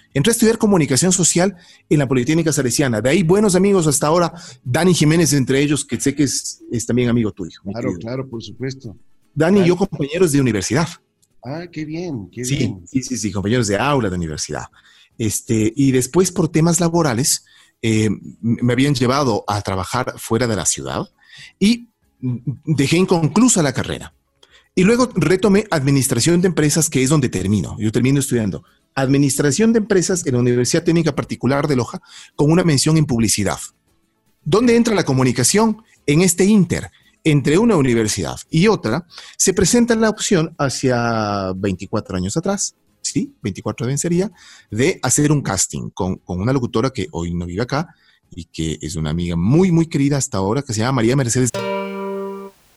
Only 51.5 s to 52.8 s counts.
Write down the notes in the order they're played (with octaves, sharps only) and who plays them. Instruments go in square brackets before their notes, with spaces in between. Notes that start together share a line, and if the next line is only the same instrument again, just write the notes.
[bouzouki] G3 A#4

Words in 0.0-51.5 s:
Entré a estudiar comunicación social en la Politécnica Salesiana. De ahí buenos amigos hasta ahora, Dani Jiménez entre ellos, que sé que es, también amigo tuyo. Claro, claro, por supuesto. Dani y yo compañeros de universidad. Ah, qué bien, qué sí, bien. Sí, sí, sí, compañeros de aula de universidad. Este, y después por temas laborales eh, me habían llevado a trabajar fuera de la ciudad y dejé inconclusa la carrera. Y luego retomé administración de empresas, que es donde termino. Yo termino estudiando administración de empresas en la Universidad Técnica Particular de Loja con una mención en publicidad. ¿Dónde entra la comunicación? En este inter, entre una universidad y otra, se presenta la opción hacia 24 años atrás, sí, 24 vencería, de hacer un casting con, con una locutora que hoy no vive acá y que es una amiga muy, muy querida hasta ahora, que se llama María Mercedes